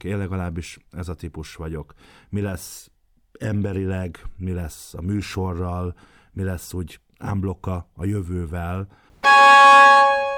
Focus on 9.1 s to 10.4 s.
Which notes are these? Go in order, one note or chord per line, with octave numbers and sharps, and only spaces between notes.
C#5 G#5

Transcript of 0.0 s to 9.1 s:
Én legalábbis ez a típus vagyok. Mi lesz emberileg, mi lesz a műsorral, mi lesz úgy ámblokka a jövővel,